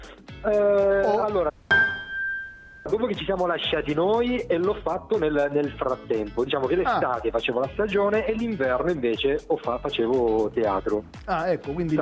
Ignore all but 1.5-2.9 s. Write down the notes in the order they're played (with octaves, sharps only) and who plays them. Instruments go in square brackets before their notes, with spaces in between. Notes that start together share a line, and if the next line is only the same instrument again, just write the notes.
[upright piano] G6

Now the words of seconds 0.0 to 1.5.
Eh, Oh. Allora,